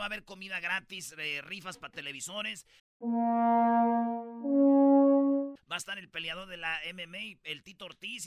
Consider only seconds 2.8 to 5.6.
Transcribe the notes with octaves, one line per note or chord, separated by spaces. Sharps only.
A#3
C#4